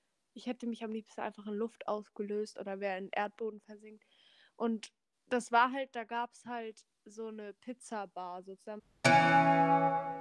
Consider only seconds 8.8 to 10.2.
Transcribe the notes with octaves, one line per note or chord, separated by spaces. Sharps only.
E3 C#4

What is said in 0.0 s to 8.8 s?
ich hätte mich am liebsten einfach in Luft ausgelöst oder wäre in Erdboden versinkt. Und das war halt, da gab es halt so eine Pizzabar sozusagen.